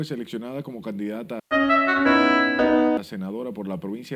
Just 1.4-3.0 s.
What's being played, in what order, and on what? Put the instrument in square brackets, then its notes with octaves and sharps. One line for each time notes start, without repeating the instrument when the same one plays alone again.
[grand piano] C#4 [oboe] D#5
[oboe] E5
F#4
[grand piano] C#4
[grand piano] B3 D#4 [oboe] E4
[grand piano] B3 D#4